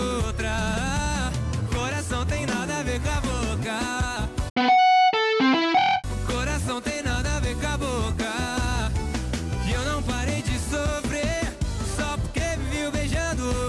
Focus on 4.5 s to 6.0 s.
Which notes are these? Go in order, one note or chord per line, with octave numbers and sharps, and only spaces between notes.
B3
F#5
A4
C4
E4
F#5 G5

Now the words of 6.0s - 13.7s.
Coração tem nada a ver com a boca. E eu não parei de sofrer, só porque me viu beijando